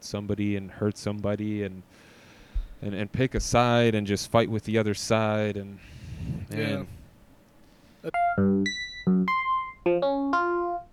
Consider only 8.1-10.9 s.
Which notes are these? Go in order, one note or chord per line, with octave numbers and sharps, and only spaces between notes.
F5
G2
B6
F#2
C6
F3
C#4
F4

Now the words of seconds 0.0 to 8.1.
somebody and hurt somebody and and and pick a side and just fight with the other side and man, I